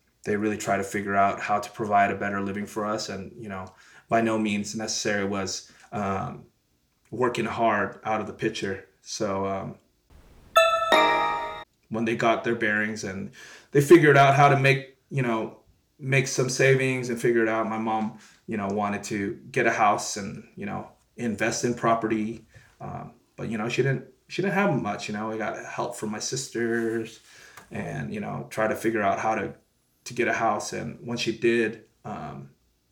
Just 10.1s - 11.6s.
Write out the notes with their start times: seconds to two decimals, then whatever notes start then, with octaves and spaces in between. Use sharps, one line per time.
10.56 E5 E6 A6
10.92 D#3 G#4 D6 A#6